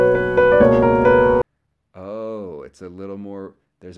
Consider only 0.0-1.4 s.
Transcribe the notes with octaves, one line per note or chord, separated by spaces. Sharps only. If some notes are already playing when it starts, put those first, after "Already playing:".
Already playing: B2 F#3 B3 B4 C#5
B4
B4
D5
C#2 B2 A#3 C#5
A#4
B4